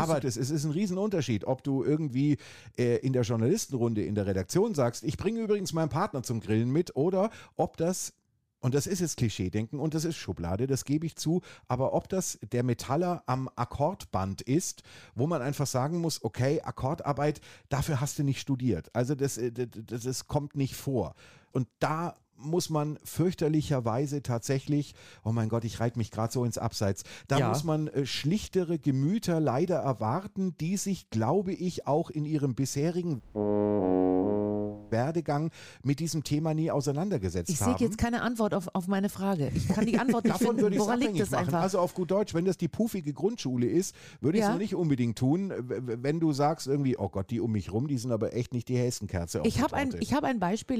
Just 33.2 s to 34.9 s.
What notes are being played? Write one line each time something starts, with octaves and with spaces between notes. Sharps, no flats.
G#2
F#2
G#2